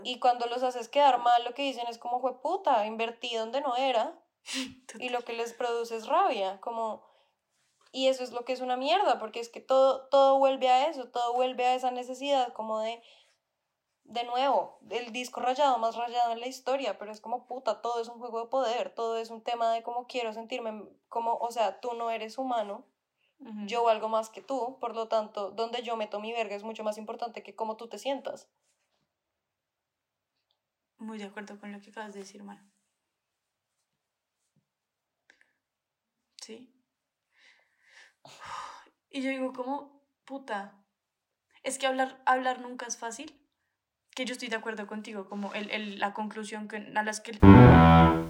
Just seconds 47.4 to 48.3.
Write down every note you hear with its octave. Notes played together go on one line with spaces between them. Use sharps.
G2
B2
E2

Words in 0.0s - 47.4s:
Y cuando los haces quedar mal, lo que dicen es como fue puta, invertí donde no era. y lo que les produce es rabia, como y eso es lo que es una mierda, porque es que todo, todo vuelve a eso, todo vuelve a esa necesidad como de, de nuevo, el disco rayado más rayado en la historia, pero es como puta, todo es un juego de poder, todo es un tema de cómo quiero sentirme, como, o sea, tú no eres humano, yo valgo más que tú, por lo tanto, donde yo meto mi verga es mucho más importante que cómo tú te sientas. Muy de acuerdo con lo que acabas de decir, hermano. Sí. Y yo digo, como, puta. es que hablar, hablar nunca es fácil, que yo estoy de acuerdo contigo, como el, el, la conclusión que, a las que